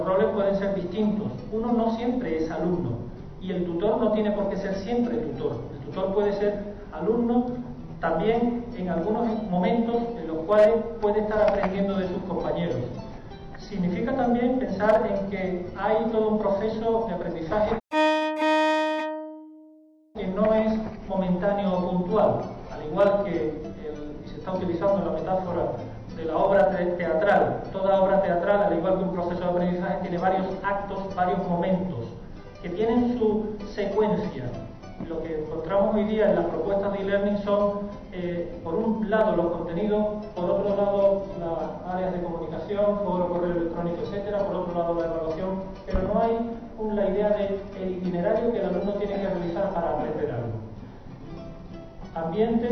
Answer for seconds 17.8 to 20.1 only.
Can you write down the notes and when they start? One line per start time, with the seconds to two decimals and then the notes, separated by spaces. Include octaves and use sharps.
17.93 D#4
18.38 D#4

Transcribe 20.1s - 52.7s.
que no es momentáneo o puntual, al igual que se está utilizando la metáfora de la obra teatral. Toda obra teatral, al igual que un proceso de aprendizaje, tiene varios actos, varios momentos, que tienen su secuencia. Lo que encontramos hoy día en las propuestas de e-learning son, eh, por un lado, los contenidos, por otro lado, las áreas de comunicación, foro, correo electrónico, etcétera, por otro lado, la evaluación, pero no hay la idea del el itinerario que el alumno tiene que realizar para aprender algo ambientes,